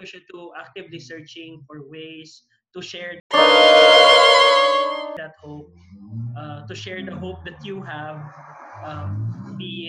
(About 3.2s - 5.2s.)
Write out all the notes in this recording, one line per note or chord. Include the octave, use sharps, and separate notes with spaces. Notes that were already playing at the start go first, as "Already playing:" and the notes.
D4 D#4 A#4 B4 C#5 F5 C6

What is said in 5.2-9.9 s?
that hope, uh, to share the hope that you have, um, be